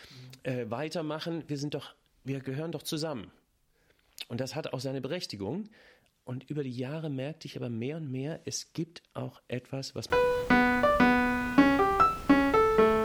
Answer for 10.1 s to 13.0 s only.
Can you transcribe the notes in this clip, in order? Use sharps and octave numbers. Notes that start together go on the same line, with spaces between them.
B4
B3
D5
B3
C#4
G4
E6
C#4
A4
A3